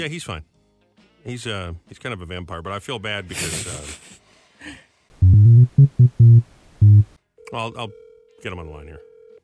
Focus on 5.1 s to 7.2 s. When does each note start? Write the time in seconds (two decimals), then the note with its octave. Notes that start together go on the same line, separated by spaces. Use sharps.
5.22 F#2
5.33 G#2
5.45 A#2
5.57 B2
5.78 C#3
5.99 B2
6.20 A#2
6.82 G#2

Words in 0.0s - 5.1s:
Yeah, he's fine. He's uh he's kind of a vampire, but I feel bad because uh,